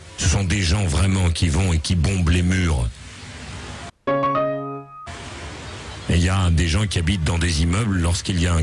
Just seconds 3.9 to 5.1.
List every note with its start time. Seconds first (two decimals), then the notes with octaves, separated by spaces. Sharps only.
4.07 C#3 C#5 C#6
4.23 C#6
4.35 D#5 D#6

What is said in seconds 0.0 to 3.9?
Ce sont des gens vraiment qui vont et qui bombent les murs.